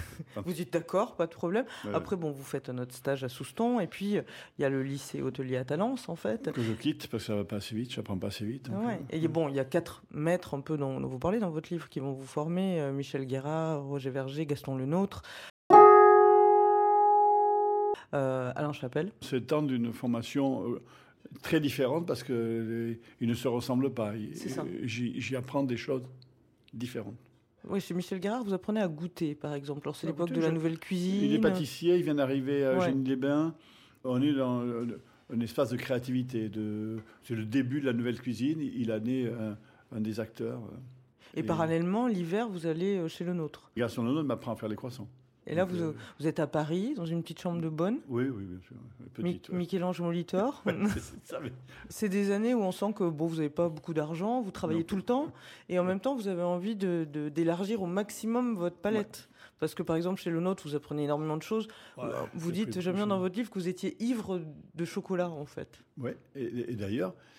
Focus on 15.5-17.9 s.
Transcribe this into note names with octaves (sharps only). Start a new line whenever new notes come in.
F#4 G#4